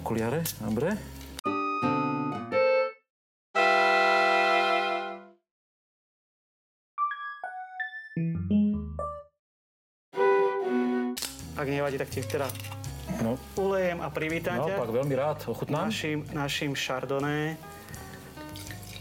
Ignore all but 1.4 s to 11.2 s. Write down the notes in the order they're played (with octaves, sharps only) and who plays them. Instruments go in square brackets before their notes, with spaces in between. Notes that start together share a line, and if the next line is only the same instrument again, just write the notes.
[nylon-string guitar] D4 G4 [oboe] D#6
[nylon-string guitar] B2 D3 C4
A#2 F#5
[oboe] A4 [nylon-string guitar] A#4 [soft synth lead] C5
[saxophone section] G3 F4 B4 E5
[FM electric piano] D6
G#6
F#5
A6
E3
F#2
G#3
D#2
D5
[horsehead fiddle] G4 B4
B3 F#4